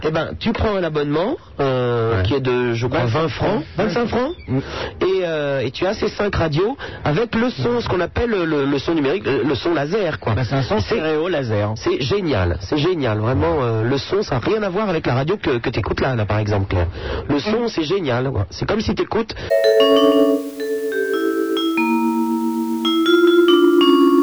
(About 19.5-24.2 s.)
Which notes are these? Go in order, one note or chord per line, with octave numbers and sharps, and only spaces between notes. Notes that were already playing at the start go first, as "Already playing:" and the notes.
Already playing: A#4 C#5 E5
A4
C#4
D4
C#4
A4
G4
E4
E4
A#3
E4
F4
F4
D4
C#4